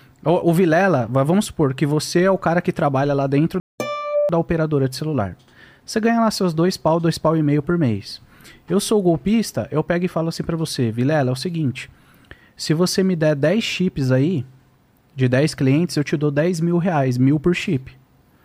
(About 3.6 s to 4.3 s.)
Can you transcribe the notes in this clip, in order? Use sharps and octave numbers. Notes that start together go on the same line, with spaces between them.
D5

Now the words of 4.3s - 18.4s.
da operadora de celular. Você ganha lá seus dois pau, dois pau e meio por mês. Eu sou golpista, eu pego e falo assim pra você, Vilela, é o seguinte, se você me der 10 chips aí, de 10 clientes, eu te dou 10 mil reais, mil por chip.